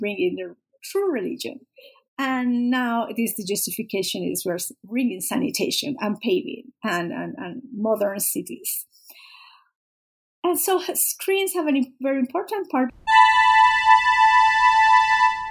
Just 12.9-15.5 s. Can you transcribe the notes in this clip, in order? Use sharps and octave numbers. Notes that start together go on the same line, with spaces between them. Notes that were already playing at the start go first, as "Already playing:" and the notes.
A5 B5